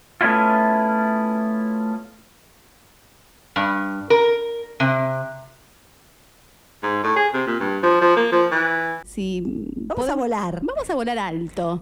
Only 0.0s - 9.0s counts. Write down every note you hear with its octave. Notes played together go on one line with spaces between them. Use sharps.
A3 B3 C#4 E4 F4
G2
A#4
C3
G#2
A2
G#4
C3
A#2
G2
F3
F3
A#3
F3
E3